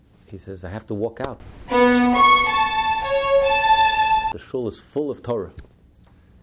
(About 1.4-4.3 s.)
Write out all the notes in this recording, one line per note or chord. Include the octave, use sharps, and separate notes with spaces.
B3
C#6
A5
C#5
A5